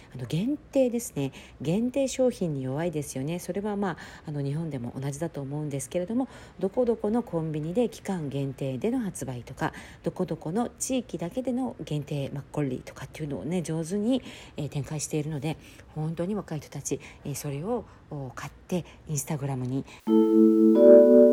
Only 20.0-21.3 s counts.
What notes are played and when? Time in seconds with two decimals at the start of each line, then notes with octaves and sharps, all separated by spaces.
20.07 A3 E4 A4
20.75 B3 F#4 A4 D5